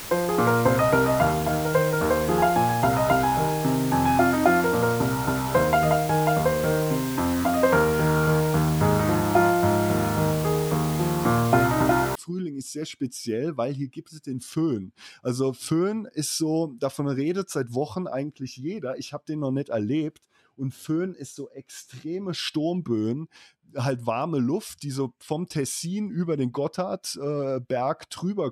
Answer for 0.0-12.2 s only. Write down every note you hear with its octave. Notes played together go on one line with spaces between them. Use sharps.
F3 C5
G#4
A#2
A#4
C2 C5
D#5
C2 A#4
D#5
D#2 F5
D#3 F5
A#4
D#3 C5
A#4
D#2
C5
F3 G#4
G#5
F5
A#2 G#5
G#5
C2 F5
D#5
C2 F5
G#5
D#3
C3
F2 G#5
G#5
F2 F4
D#4
F3 F4
A#4
A#2
A#4
C2
C2
D#2 C5
F5
D#3 D#5
F5
D#3 G#5
F5
D#2
C5
D#3
C3
F2
F2 F5
D#5
C5
D#2 A#4
D#3
D#3
D#2
G#2 G#4
D#4
F3
D#4
F3 F4
G#2
D#2
D#3
D#3 G#4
D#2
F3
A#2
C2 F4
D#4
C2
F4